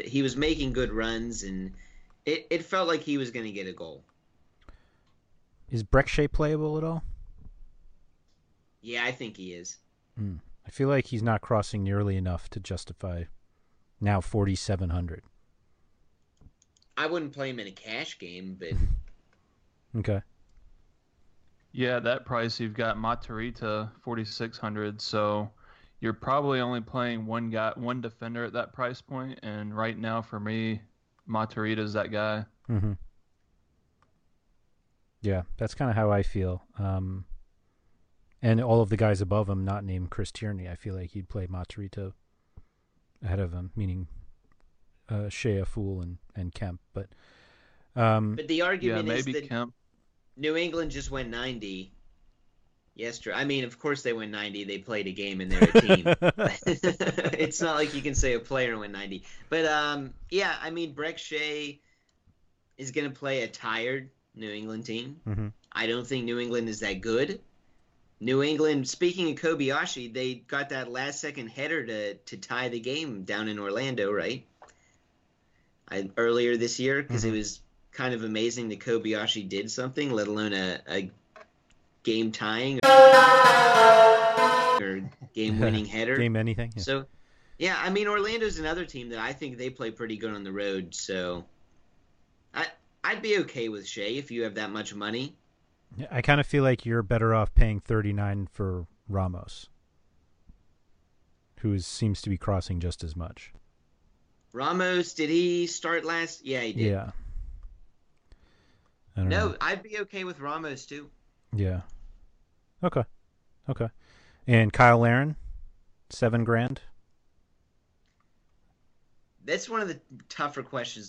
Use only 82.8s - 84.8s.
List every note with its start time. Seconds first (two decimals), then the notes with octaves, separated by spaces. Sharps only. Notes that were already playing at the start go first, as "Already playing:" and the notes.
82.83 C4
83.13 B3
83.44 A#3
83.74 A3
84.37 B3